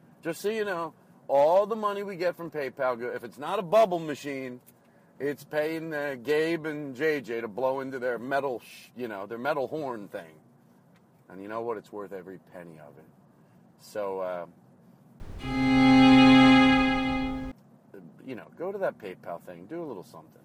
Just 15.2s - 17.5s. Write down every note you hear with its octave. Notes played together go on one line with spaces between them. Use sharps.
C3 C4 G#4